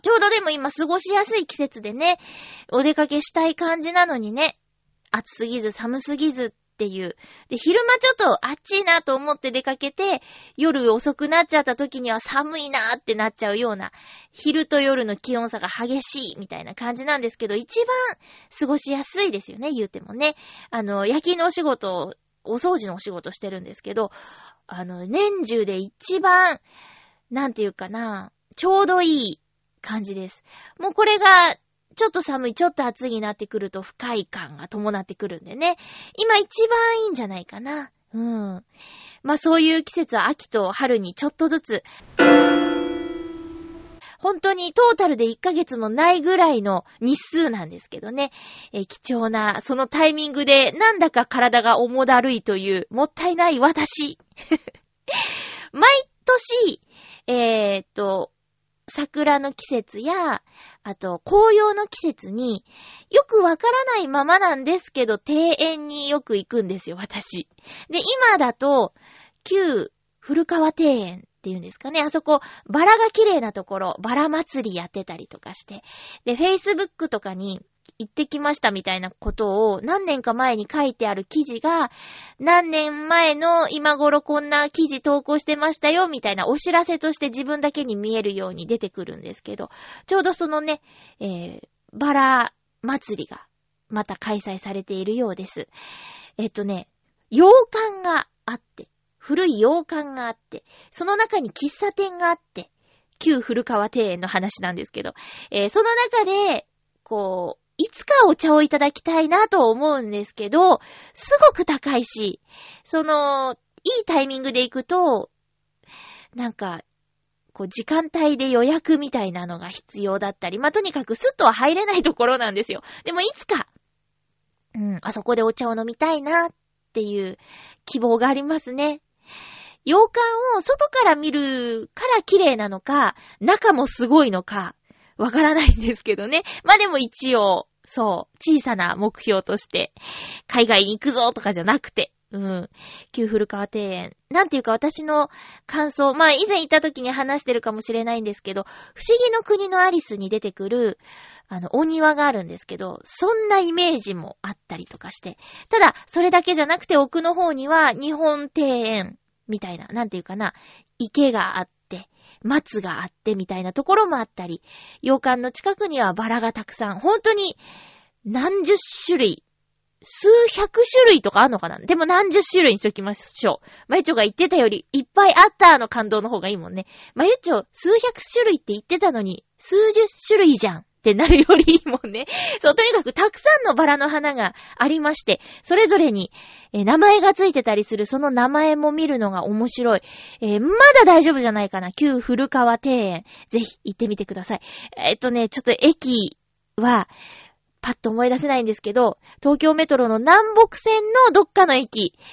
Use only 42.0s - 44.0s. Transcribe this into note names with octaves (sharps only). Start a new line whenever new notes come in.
D4 E4 F4 B4 C5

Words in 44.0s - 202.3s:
本当にトータルで1ヶ月もないぐらいの日数なんですけどね。え、貴重な、そのタイミングでなんだか体が重だるいという、もったいない私。毎年、えー、っと、桜の季節や、あと、紅葉の季節に、よくわからないままなんですけど、庭園によく行くんですよ、私。で、今だと、旧古川庭園っていうんですかね。あそこ、バラが綺麗なところ、バラ祭りやってたりとかして。で、Facebook とかに、行ってきましたみたいなことを何年か前に書いてある記事が、何年前の今頃こんな記事投稿してましたよみたいなお知らせとして自分だけに見えるように出てくるんですけど、ちょうどそのね、えー、バラ祭りがまた開催されているようです。えっとね、洋館があって、古い洋館があって、その中に喫茶店があって、旧古川庭園の話なんですけど、えー、その中で、こう、いつかお茶をいただきたいなと思うんですけど、すごく高いし、その、いいタイミングで行くと、なんか、こう、時間帯で予約みたいなのが必要だったり、まあ、とにかくスッとは入れないところなんですよ。でもいつか、うん、あそこでお茶を飲みたいなっていう希望がありますね。洋館を外から見るから綺麗なのか、中もすごいのか、わからないんですけどね。まあでも一応、そう、小さな目標として、海外に行くぞとかじゃなくて、うん。旧古川庭園。なんていうか私の感想、まあ以前行った時に話してるかもしれないんですけど、不思議の国のアリスに出てくる、あの、お庭があるんですけど、そんなイメージもあったりとかして。ただ、それだけじゃなくて奥の方には日本庭園みたいな、なんていうかな、池があっ松があってみたいなところもあったり、洋館の近くにはバラがたくさん、本当に何十種類、数百種類とかあんのかな？でも何十種類にしときましょう。まゆちょが言ってたよりいっぱいあったの感動の方がいいもんね。まゆちょ、数百種類って言ってたのに、数十種類じゃん。ってなるよりいいもんね。そう、とにかくたくさんのバラの花がありまして、それぞれに、えー、名前がついてたりする、その名前も見るのが面白い。えー、まだ大丈夫じゃないかな。旧古川庭園。ぜひ行ってみてください。えー、っとね、ちょっと駅は、パッと思い出せないんですけど、東京メトロの南北線のどっかの駅、